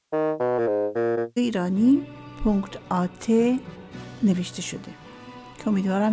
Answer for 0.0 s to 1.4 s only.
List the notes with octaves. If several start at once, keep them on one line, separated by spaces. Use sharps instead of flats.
D#3
B2
A#2
G#2
A#2
A#2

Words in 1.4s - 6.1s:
ایرانی پونکت آت نوشته شده. که امیدوارم